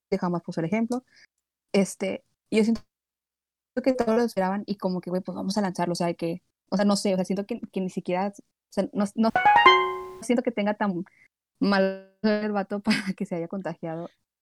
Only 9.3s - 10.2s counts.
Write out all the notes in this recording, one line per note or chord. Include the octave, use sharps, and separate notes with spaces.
F#5
G#5
A#5
F#4 C6